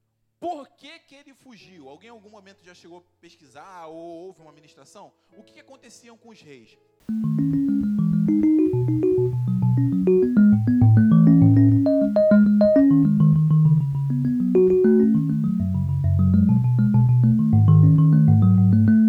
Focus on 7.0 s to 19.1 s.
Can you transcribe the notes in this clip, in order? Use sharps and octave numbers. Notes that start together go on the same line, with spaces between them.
A3
D#3
C#4
C#4
G#3
G#3
E3
G#3
D#4
D#4
F#4
B2
D#4
F#4
B2
B2
F#3
B2
C#4
F#3
F#4
B3
G#3
A2
B3
A2
A3
E3
C#4
A2
C#4
C#4
D#5
G#3
D#5
G#3
G#3
D#5
C#4
D#3
G#3
D#3
D#3
D#3
C#3
C#3
C#3
B3
B3
F#3
F#4
F#4
A3
C#4
D#3
A3
F#3
F#2
C#3
C#3
F#2
F#3
G#3
B2
B2
G#3
B2
B2
A3
D#3
G#2
D#3
C#4
D#3
A3
G#2
F#3
G#2
A3
A3